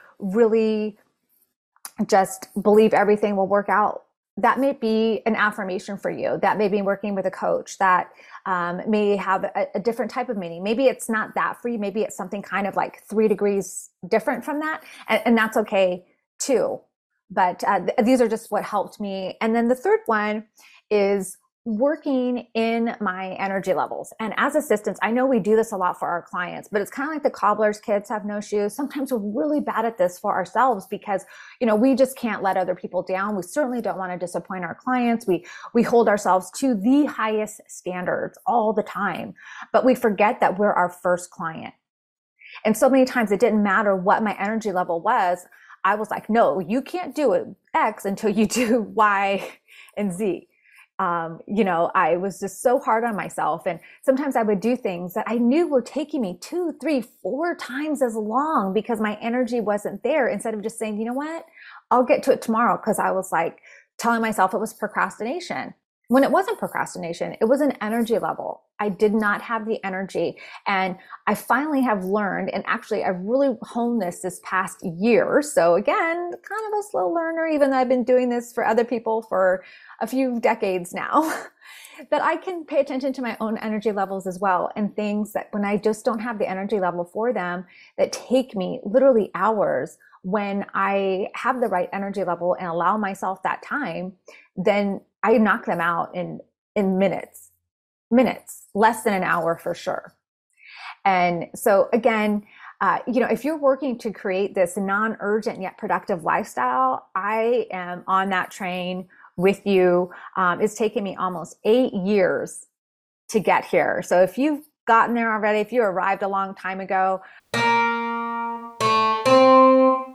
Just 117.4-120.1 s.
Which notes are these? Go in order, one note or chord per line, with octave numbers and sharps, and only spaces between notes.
A#3
A3
C4